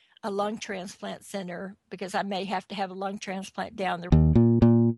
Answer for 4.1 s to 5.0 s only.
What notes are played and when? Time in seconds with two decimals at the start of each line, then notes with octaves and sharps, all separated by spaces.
4.12 D#2
4.35 A#2
4.62 A#2